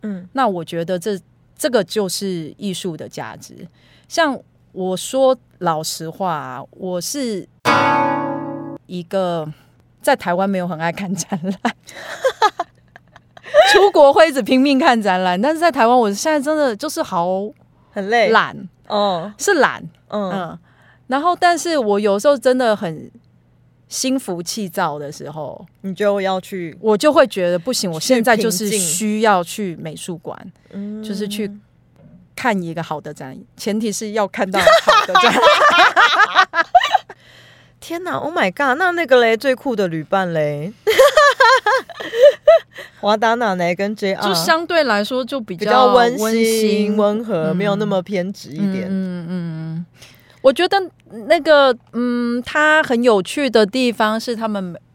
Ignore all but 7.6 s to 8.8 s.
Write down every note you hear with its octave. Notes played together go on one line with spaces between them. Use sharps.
A2 D3 B3 C#4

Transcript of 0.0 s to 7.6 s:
嗯，那我觉得这这个就是艺术的价值。像我说老实话，我是。